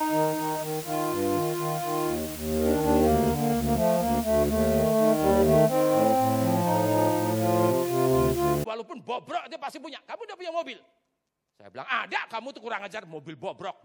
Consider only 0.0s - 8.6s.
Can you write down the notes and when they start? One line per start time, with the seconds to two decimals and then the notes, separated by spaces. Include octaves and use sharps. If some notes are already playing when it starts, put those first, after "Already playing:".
Already playing: D#4
0.11 D#3
0.36 D#3
0.59 D#3
0.83 D#3 F4
1.08 G2
1.32 D#3
1.56 D#3
1.81 D#3
2.05 D#2
2.29 D#2
2.53 D#3
2.65 D4
2.77 D#2
2.83 D4
3.02 D2 A#3
3.26 D3
3.37 A#3
3.50 D2
3.63 A#3
3.74 F3 A3
3.98 D2 A#3
4.22 D2 A3
4.47 D#2 A3
4.71 D#3
4.95 D#3
5.19 D#2 G3
5.43 D#3 A3
5.68 D#3 C4
5.91 A2
6.17 A2
6.40 F3
6.64 A2 D#4
6.88 F3
7.13 A2
7.37 F3 F4
7.61 C3
7.73 F4
7.85 C3
8.09 D2 F4
8.33 D2 F4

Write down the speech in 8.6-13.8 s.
Walaupun bobrok dia pasti punya. Kamu udah punya mobil. Saya bilang ada kamu tuh kurang ajar mobil bobrok.